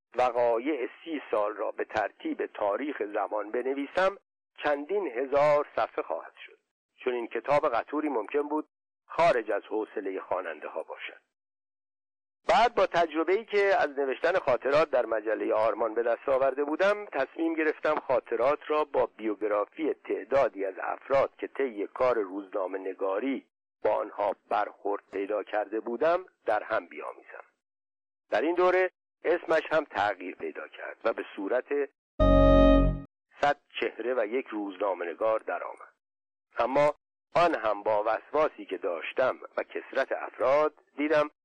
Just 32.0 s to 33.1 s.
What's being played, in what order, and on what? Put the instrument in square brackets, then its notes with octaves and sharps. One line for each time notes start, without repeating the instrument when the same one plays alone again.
[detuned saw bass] F#1 [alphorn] C#4 [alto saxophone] D#5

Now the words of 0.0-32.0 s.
وقایع سی سال را به ترتیب تاریخ زمان بنویسم چندین هزار صفحه خواهد شد. چون این کتاب قطوری ممکن بود خارج از حوصله خواننده ها باشد. بعد با تجربه ای که از نوشتن خاطرات در مجله آرمان به دست آورده بودم تصمیم گرفتم خاطرات را با بیوگرافی تعدادی از افراد که طی کار روزنامه نگاری با آنها برخورد پیدا کرده بودم در هم بیامیزم. در این دوره اسمش هم تغییر پیدا کرد و به صورت